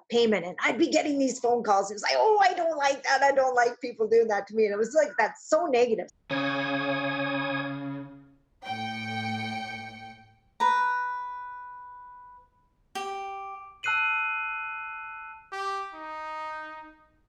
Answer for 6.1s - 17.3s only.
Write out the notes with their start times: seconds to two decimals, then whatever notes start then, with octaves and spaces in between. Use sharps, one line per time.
6.31 C#3 C#5 G#5 D#6
8.67 A2 G5 C#7
10.60 B4 A#5
12.95 G4
13.83 A5 E6 F#6 C7 D#7 F#7
15.52 G4
15.94 D#4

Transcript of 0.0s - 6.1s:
payment, and I'd be getting these phone calls. It was like, "Oh, I don't like that. I don't like people doing that to me." And it was like that's so negative,